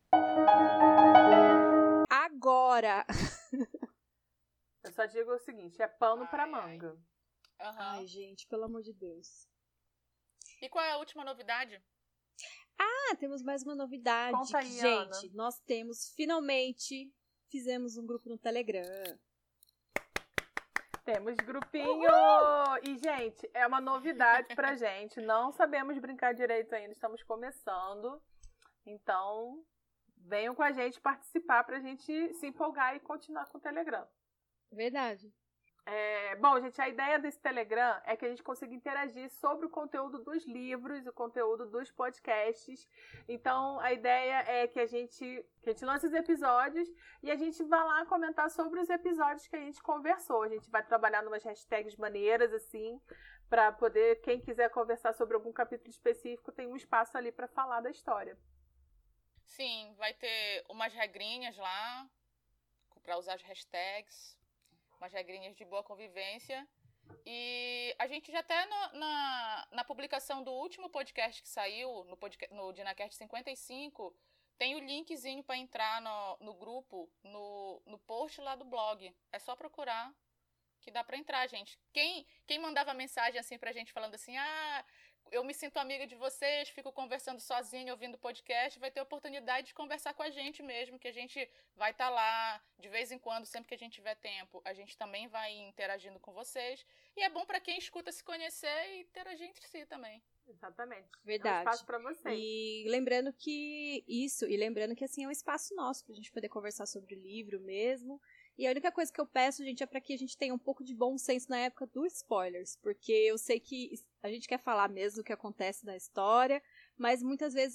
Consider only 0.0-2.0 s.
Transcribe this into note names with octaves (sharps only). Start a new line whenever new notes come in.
D#4 F#5
D#4
G#5
D#4
D#4 A5
G#5
D#4
F#5
G#3
E5
D#4
D#4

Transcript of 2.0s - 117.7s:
agora. Eu só digo o seguinte: é pano ai, pra manga. Ai. Uhum. ai, gente, pelo amor de Deus. E qual é a última novidade? Ah, temos mais uma novidade. Conta aí, gente, Ana. nós temos finalmente fizemos um grupo no Telegram. Temos grupinho! Uhul! E, gente, é uma novidade pra gente. Não sabemos brincar direito ainda, estamos começando. Então, venham com a gente participar pra gente se empolgar e continuar com o Telegram. Verdade. É, bom, gente, a ideia desse Telegram é que a gente consiga interagir sobre o conteúdo dos livros, o conteúdo dos podcasts. Então, a ideia é que a gente, que a gente lance os episódios e a gente vá lá comentar sobre os episódios que a gente conversou. A gente vai trabalhar umas hashtags maneiras, assim, para poder, quem quiser conversar sobre algum capítulo específico, tem um espaço ali para falar da história. Sim, vai ter umas regrinhas lá para usar as hashtags umas regrinhas de boa convivência. E a gente já até no, na, na publicação do último podcast que saiu, no, podcast, no DinaCast 55, tem o linkzinho para entrar no, no grupo, no, no post lá do blog. É só procurar que dá para entrar, gente. Quem, quem mandava mensagem assim pra gente falando assim: "Ah, eu me sinto amiga de vocês, fico conversando sozinha, ouvindo podcast, vai ter oportunidade de conversar com a gente mesmo, que a gente vai estar tá lá de vez em quando, sempre que a gente tiver tempo, a gente também vai interagindo com vocês. E é bom para quem escuta se conhecer e interagir entre si também. Exatamente. Verdade. É um espaço para vocês. E lembrando que isso, e lembrando que assim é um espaço nosso pra gente poder conversar sobre o livro mesmo. E a única coisa que eu peço, gente, é para que a gente tenha um pouco de bom senso na época dos spoilers, porque eu sei que a gente quer falar mesmo o que acontece na história, mas muitas vezes